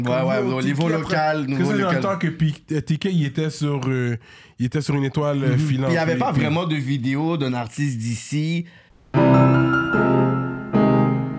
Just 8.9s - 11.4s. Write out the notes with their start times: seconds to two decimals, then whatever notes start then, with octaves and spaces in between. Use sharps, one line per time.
9.14 C3 E3 G3
9.34 E6
9.54 F6
9.73 F6
9.93 C3 F3 G#3 E6
10.73 C3 D#3 G#3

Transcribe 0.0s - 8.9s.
Ouais, Comme, ouais, yo, au TK, niveau après- local, Parce que c'est dans le temps que euh, TK, il était sur, euh, il était sur une étoile euh, filante. Il n'y avait pas vraiment de vidéo d'un artiste d'ici